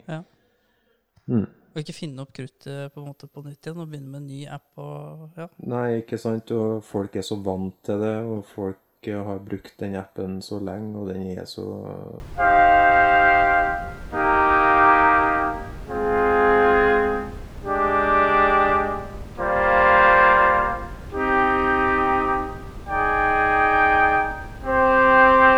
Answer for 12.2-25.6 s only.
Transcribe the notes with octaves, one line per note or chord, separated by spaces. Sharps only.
D#4 G4 C5 F5
A#3 D#4 G4
G#3 C4 F4 G#4
G#3 D4 G4
G3 A#3 F4 C5
C4 D#4 G4
D#4 G#4 D5 G5
C4 G4 C5